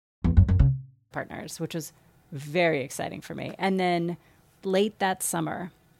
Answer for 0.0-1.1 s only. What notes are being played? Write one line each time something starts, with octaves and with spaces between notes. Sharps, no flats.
E2
F#2
F#2
C#3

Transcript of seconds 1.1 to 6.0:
partners, which was very exciting for me. And then late that summer,